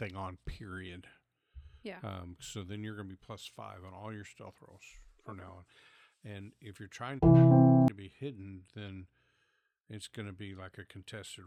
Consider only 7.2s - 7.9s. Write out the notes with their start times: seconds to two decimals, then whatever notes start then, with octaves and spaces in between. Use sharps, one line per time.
7.22 C3 E3
7.51 C4